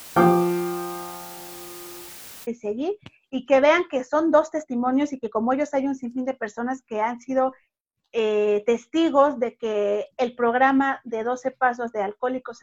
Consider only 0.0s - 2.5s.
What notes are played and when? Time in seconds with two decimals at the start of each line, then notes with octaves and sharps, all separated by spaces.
0.16 F3 G5 D6